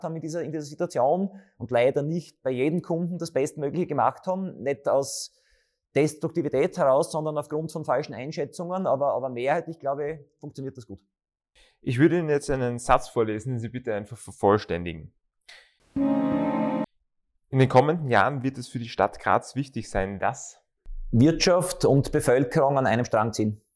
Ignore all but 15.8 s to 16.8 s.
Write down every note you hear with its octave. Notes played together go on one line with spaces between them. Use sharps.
D3 F3 A3 C4 C#4 D#4
D4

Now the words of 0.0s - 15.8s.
haben in dieser, in dieser Situation und leider nicht bei jedem Kunden das Bestmögliche gemacht haben, nicht aus Destruktivität heraus, sondern aufgrund von falschen Einschätzungen, aber, aber mehrheitlich, glaube ich, funktioniert das gut. Ich würde Ihnen jetzt einen Satz vorlesen, den Sie bitte einfach vervollständigen.